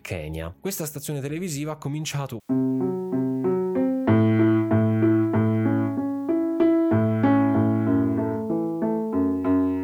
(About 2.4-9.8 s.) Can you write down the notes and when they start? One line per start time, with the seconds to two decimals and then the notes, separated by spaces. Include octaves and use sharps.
2.49 C3
2.80 F#3
3.12 C3
3.44 F#3
3.75 C4
4.07 A2
4.39 E4
4.71 A2
5.02 E4
5.33 A2
5.65 C#4
5.97 C#4
6.29 E4
6.60 E4
6.91 A2
7.23 C#4
7.55 A2
7.86 F#2
8.17 A3
8.50 E3
8.82 A3
9.12 F#2
9.44 F#2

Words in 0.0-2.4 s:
Kenya. Questa stazione televisiva ha cominciato